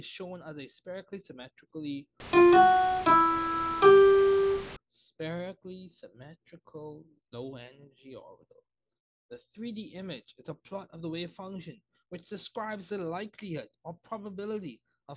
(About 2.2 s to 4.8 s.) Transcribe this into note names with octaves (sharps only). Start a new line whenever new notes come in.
F4
F#4
E4
G4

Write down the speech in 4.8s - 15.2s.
spherically symmetrical low energy orbital. The 3D image is a plot of the wave function which describes the likelihood or probability of